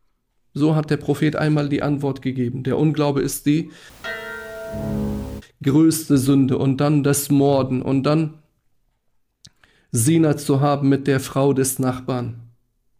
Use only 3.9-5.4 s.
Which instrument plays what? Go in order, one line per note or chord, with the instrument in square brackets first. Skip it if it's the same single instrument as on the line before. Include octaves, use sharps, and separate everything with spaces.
[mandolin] A3 A#4
[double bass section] G#1 C#2